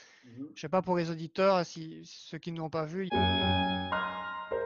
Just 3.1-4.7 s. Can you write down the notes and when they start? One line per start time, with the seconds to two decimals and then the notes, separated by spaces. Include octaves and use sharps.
3.12 F#2 F#3 A#3 G#5
3.41 F#2 G5
3.92 D#5 A#5 C6 F6
4.51 A#4 C5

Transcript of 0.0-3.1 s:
Je ne sais pas pour les auditeurs, si, ceux qui ne l'ont pas vu, il